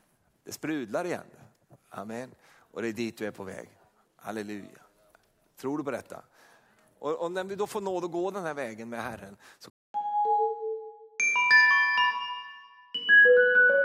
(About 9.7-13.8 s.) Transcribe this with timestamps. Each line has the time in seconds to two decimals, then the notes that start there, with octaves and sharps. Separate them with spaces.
9.94 G#5
10.25 A4
11.20 D7
11.36 B5
11.51 A6
11.71 C#6
11.98 B5
12.94 F#7
13.09 G#6
13.25 B4
13.37 F#6
13.55 F#6
13.69 C#5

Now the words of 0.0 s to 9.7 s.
Det sprudlar igen. Amen. Och det är dit du är på väg. Halleluja. Tror du på detta? Och, och, när vi då får nåd att gå den här vägen med Herren så